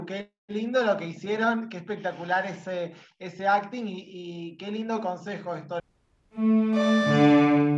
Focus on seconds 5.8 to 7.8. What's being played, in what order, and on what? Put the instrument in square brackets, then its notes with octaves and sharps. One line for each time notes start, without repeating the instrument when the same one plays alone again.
[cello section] A3
[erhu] D5
[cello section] D3